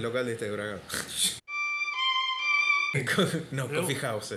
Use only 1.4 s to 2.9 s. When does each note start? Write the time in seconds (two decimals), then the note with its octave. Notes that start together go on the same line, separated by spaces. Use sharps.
1.50 D6
1.96 C6
2.41 D6